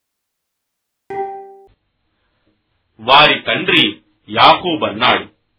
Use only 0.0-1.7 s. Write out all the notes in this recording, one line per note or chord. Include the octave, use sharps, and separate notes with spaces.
G4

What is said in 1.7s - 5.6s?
వారి తండ్రి యాకూబన్నాడు